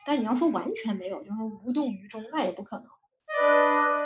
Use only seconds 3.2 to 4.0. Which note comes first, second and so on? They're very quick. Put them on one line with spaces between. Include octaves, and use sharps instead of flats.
D#5 D5 B4 D4